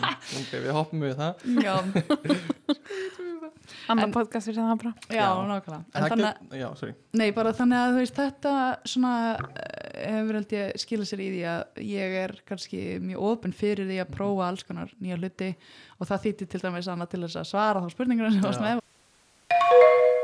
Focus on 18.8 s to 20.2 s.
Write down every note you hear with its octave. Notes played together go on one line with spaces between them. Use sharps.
F5
C#6
B4
D#5